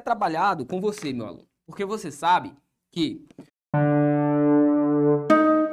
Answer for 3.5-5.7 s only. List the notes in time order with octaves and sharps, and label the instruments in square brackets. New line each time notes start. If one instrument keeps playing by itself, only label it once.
[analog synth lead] D3
[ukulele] D#4